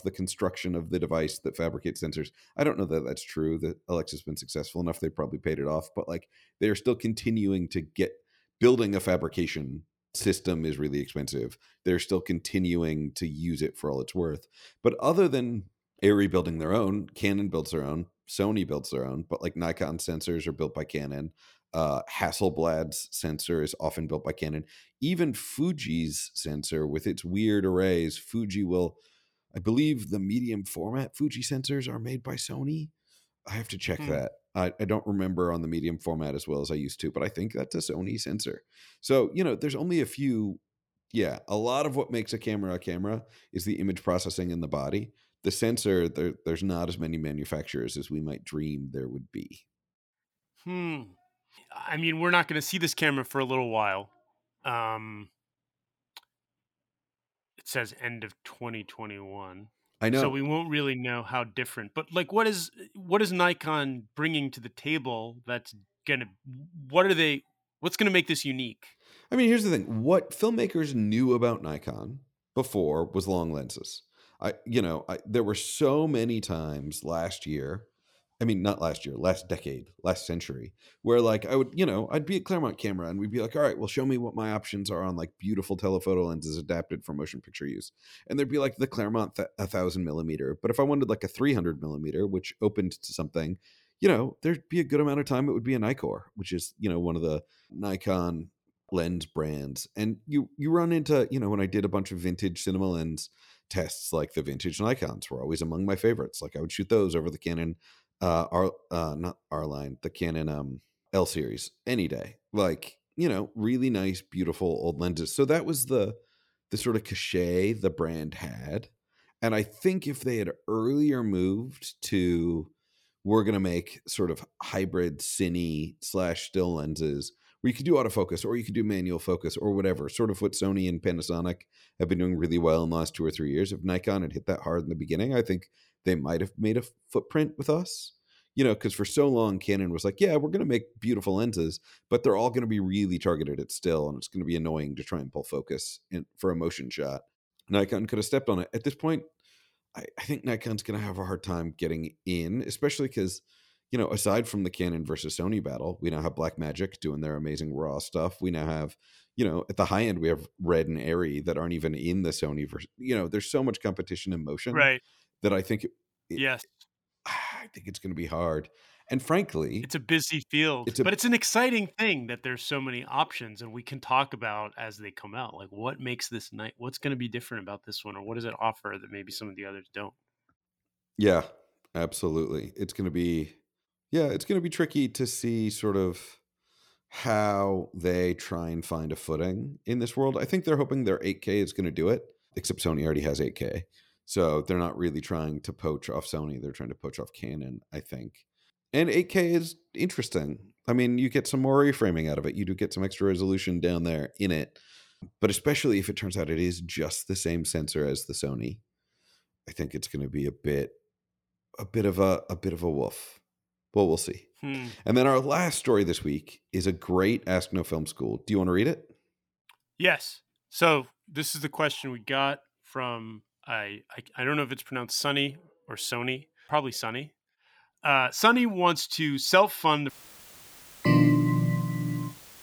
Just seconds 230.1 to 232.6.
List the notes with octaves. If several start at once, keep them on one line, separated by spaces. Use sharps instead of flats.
B2 D#3 F3 D4 C6 B6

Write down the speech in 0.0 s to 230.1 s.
the construction of the device that fabricates sensors. I don't know that that's true. That Alexa's been successful enough; they probably paid it off. But like, they are still continuing to get building a fabrication system is really expensive. They're still continuing to use it for all it's worth. But other than Arri building their own, Canon builds their own, Sony builds their own, but like Nikon sensors are built by Canon. Uh, Hasselblad's sensor is often built by Canon. Even Fuji's sensor, with its weird arrays, Fuji will, I believe, the medium format Fuji sensors are made by Sony. I have to check Hmm. that. I, I don't remember on the medium format as well as I used to, but I think that's a Sony sensor. So, you know, there's only a few. Yeah, a lot of what makes a camera a camera is the image processing in the body. The sensor, there, there's not as many manufacturers as we might dream there would be. Hmm. I mean, we're not going to see this camera for a little while. Um, it says end of 2021. I know. So we won't really know how different. But like, what is what is Nikon bringing to the table? That's gonna. What are they? What's gonna make this unique? I mean, here's the thing: what filmmakers knew about Nikon before was long lenses. I, you know, I, there were so many times last year. I mean, not last year, last decade, last century, where like I would, you know, I'd be at Clairmont Camera and we'd be like, all right, well, show me what my options are on like beautiful telephoto lenses adapted for motion picture use. And there'd be like the Clairmont th- a thousand millimeter. But if I wanted like a 300 millimeter, which opened to something, you know, there'd be a good amount of time it would be a Nikkor, which is, you know, one of the Nikon lens brands. And you you run into, you know, when I did a bunch of vintage cinema lens tests, like the vintage Nikons were always among my favorites. Like I would shoot those over the Canon uh R uh not our line, the Canon um L series any day. Like, you know, really nice, beautiful old lenses. So that was the the sort of cachet the brand had. And I think if they had earlier moved to we're going to make sort of hybrid cine slash still lenses where you could do autofocus or you could do manual focus or whatever, sort of what Sony and Panasonic have been doing really well in the last two or three years. If Nikon had hit that hard in the beginning, I think they might have made a footprint with us. You know, because for so long, Canon was like, yeah, we're going to make beautiful lenses, but they're all going to be really targeted at still, and it's going to be annoying to try and pull focus in, for a motion shot. Nikon could have stepped on it. At this point, I, I think Nikon's going to have a hard time getting in, especially because, you know, aside from the Canon versus Sony battle, we now have Blackmagic doing their amazing raw stuff. We now have, you know, at the high end, we have Red and Arri that aren't even in the Sony version. You know, there's so much competition in motion Right. That I think, it, Yes. I think it's going to be hard. And frankly, It's a busy field, It's a- but it's an exciting thing that there's so many options, and we can talk about as they come out. Like, what makes this night? What's going to be different about this one, or what does it offer that maybe some of the others don't? Yeah, absolutely. It's going to be, yeah, it's going to be tricky to see sort of how they try and find a footing in this world. I think they're hoping their 8K is going to do it, except Sony already has 8K. So they're not really trying to poach off Sony. They're trying to poach off Canon, I think. And 8K is interesting. I mean, you get some more reframing out of it. You do get some extra resolution down there in it. But especially if it turns out it is just the same sensor as the Sony I think it's going to be a bit, a bit of a, a bit of a woof. Well, we'll see. Hmm. And then our last story this week is a great Ask No Film School. Do you want to read it? Yes. So this is the question we got from I I, I don't know if it's pronounced Sunny or Sony, probably Sunny. Uh, Sunny wants to self fund the